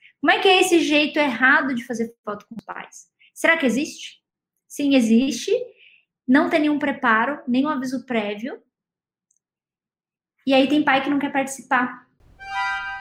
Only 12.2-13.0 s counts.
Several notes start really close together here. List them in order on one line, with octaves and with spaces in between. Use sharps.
G5 G6 F6 D#6 B5